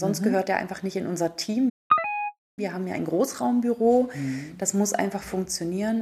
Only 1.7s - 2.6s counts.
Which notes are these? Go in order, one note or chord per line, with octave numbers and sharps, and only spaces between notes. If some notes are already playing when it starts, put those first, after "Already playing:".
D#6
E5
G#5